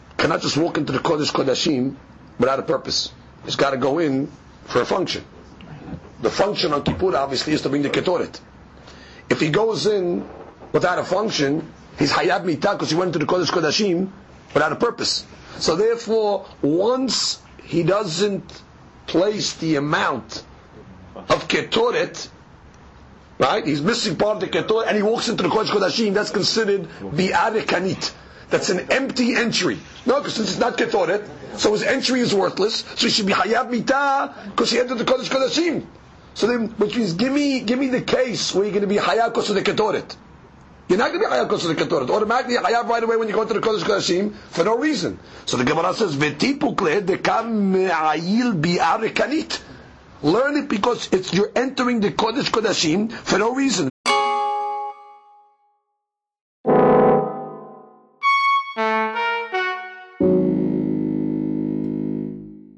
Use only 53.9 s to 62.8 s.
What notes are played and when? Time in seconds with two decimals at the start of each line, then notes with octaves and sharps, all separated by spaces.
54.06 G#4 C#5 D6
56.67 D#3 F#3 G#3 A3 B3 C4
58.23 C#6
58.77 A3
59.15 A#4
59.53 F#4
60.20 G#1 F#3